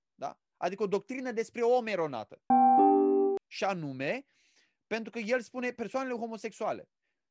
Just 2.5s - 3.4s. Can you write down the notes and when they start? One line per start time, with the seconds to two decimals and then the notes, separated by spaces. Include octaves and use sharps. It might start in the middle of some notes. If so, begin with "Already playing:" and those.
Already playing: B3 G5
2.78 D4 G4